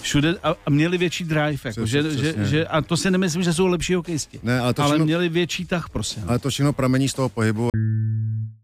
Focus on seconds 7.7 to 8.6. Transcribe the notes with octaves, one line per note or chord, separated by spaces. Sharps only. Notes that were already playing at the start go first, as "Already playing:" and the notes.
A2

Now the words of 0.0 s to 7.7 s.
všude a, a měli větší drive, jako, Přesně, že, že, přesně. že, a to si nemyslím, že jsou lepší hokejisti, Ne, ale to ale všechno- měli větší tah prostě. Ale to všechno pramení z toho pohybu.